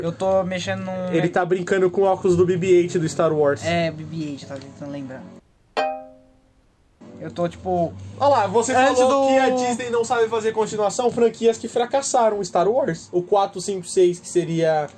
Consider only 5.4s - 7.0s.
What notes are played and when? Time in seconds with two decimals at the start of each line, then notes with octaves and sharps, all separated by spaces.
5.77 C4 D#5 G5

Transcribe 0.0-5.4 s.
Eu tô mexendo num. Ele tá brincando com o óculos do BB-8 do Star Wars. É, BB-8, tá tentando lembrar.